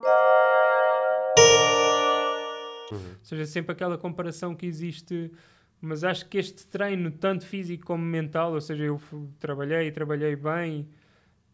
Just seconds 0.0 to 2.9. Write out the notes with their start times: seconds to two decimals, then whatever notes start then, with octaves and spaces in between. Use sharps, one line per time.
0.03 A#3 C5 D#5 F#5
1.37 D4 A#4